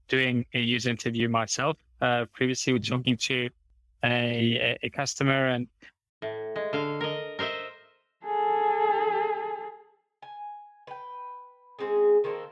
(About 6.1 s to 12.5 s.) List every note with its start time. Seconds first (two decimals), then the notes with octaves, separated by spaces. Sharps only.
6.22 A2
6.56 G#3
6.73 D3 F5
7.01 A#4 D#5
7.39 A#4 C5 D#5 E5
8.25 G#4 A4
10.22 G#5
10.87 B4 G5
11.79 G#3 C4 C#4 G#4
12.24 D#3 A#3 C4 A4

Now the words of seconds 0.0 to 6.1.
Doing a user interview myself, uh, previously, we're talking to a, a customer, and